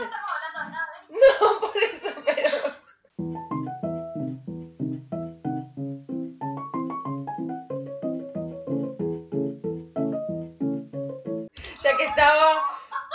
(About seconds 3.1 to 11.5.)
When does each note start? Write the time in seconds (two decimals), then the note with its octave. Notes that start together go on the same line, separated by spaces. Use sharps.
3.19 E2
3.35 A5
3.51 C3 D#3 C6
3.66 F#5
3.83 E2 E5
4.15 C3 D#3
4.47 E2
4.79 C3 D#3
5.12 E2 E5
5.45 C3 D#3 F#5
5.77 C#3
6.09 E3 C4
6.41 C#3 A5
6.57 C#6
6.74 E3 C4 C6
6.90 C#6
7.05 C#3 C6
7.27 G#5
7.38 E3 C4
7.49 F#5
7.70 C#3 C5
7.86 C#5
8.02 E3 C4 D#5
8.19 C#5
8.35 E2 D#5
8.51 C#5
8.67 C#3 E3 A3 C#4 C5
8.83 C5
8.99 E2 G#4
9.32 C#3 E3 A3 C#4 G#4
9.64 E2 A4
9.96 C#3 E3 A3 C#4 E5
10.12 D#5
10.29 E2
10.60 C#3 E3 A3 C#4
10.93 C#3 C#5
11.09 C5
11.25 E3 A3 C#5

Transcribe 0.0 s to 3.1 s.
estamos hablando de nada de No, por eso, pero